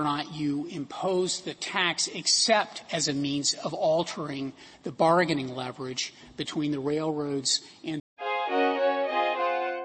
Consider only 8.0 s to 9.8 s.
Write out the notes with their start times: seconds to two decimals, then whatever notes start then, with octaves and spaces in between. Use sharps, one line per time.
8.20 G#4 C5 F5 G#5
8.50 C#4 F#4 A#4 D#5 F#5
8.79 C#4 F#4 C#5
9.09 C4 F4 G#4 D#5 G#5
9.39 F4 C5 F#5